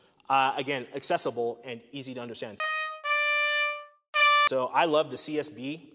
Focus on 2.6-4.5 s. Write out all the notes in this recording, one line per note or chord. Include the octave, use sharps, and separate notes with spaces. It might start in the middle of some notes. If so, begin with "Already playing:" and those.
Already playing: D#5
D5
D5